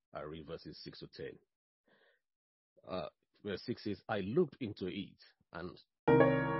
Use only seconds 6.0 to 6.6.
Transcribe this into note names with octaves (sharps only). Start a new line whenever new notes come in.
C2 C3 D#3 A#4
C#5